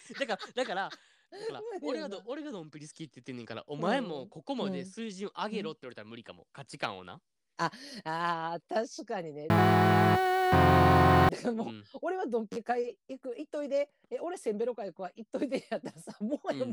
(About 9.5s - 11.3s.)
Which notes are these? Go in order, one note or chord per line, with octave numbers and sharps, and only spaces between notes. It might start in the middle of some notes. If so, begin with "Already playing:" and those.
Already playing: G#2 E3
F#4
F2 C3 D#3